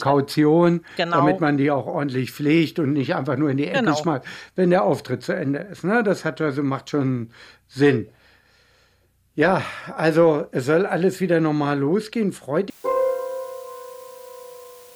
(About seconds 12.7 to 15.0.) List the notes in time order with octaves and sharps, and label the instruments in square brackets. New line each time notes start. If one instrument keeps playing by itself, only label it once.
[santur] B4 C5 F5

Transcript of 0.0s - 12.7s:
Kaution, genau. damit man die auch ordentlich pflegt und nicht einfach nur in die Ecke genau. schmeißt, wenn der Auftritt zu Ende ist. Ne? Das hat also, macht schon Sinn. Ja, also es soll alles wieder normal losgehen. Freut